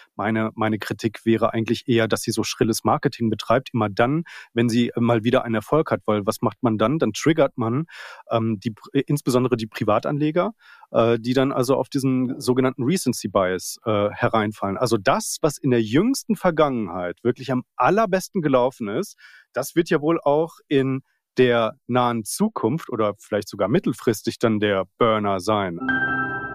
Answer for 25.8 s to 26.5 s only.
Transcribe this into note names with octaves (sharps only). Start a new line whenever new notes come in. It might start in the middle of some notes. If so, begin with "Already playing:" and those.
Already playing: C2 C3 G3 E6
G6
E6